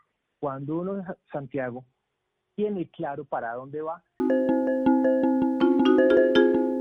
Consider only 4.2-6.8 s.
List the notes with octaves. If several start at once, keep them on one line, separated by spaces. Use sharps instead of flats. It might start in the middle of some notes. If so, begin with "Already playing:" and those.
Already playing: C4 D#4 F#4
C5
C4
C5
C4
C5
C4
C4
C4 C#4 F4
C4
D#4 F#4
C5
F4 G#4
C5
C4 F4 G#4
C4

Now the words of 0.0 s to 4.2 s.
Cuando uno, Santiago, tiene claro para dónde va,